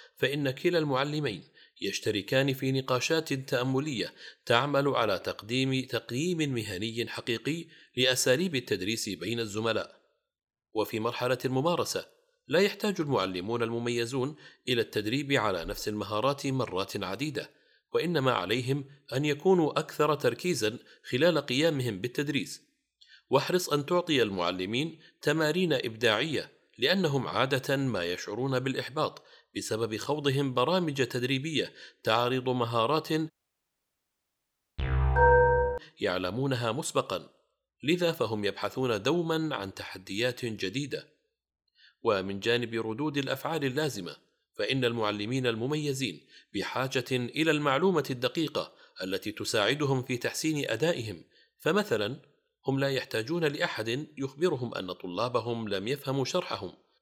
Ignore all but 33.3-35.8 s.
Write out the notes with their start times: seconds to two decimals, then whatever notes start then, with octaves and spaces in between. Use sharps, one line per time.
34.79 C2
35.16 B4 A#5 G6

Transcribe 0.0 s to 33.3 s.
فإن كلا المعلمين يشتركان في نقاشات تأملية تعمل على تقديم تقييم مهني حقيقي لأساليب التدريس بين الزملاء. وفي مرحلة الممارسة لا يحتاج المعلمون المميزون إلى التدريب على نفس المهارات مرات عديدة وإنما عليهم أن يكونوا أكثر تركيزا خلال قيامهم بالتدريس. واحرص أن تعطي المعلمين تمارين إبداعية لأنهم عادة ما يشعرون بالإحباط بسبب خوضهم برامج تدريبية تعرض مهارات